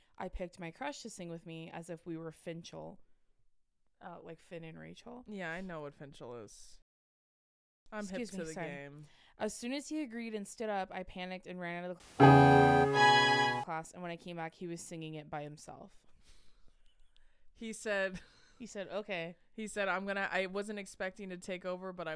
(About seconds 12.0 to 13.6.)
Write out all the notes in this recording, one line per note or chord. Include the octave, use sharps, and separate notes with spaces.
E2 C#3 B3 G#4 G5
B2 G#5 B5 G#6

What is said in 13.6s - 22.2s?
class. And when I came back, he was singing it by himself. He said He said, okay, he said I'm gonna I wasn't expecting to take over, but I